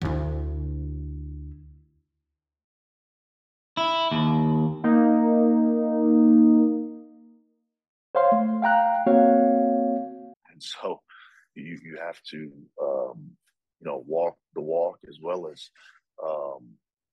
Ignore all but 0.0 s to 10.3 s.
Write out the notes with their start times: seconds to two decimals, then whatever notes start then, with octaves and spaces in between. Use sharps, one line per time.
0.02 D2 E4
3.77 E4
4.11 D#2
4.84 A#3 D#4
8.15 C5 C#5 F5 C6
8.32 A3
8.62 F5 G5 A#5 F#6
9.06 A#3 C4 F#4 C#5 F5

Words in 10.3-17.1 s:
and so you you have to um, you know walk the walk as well as um,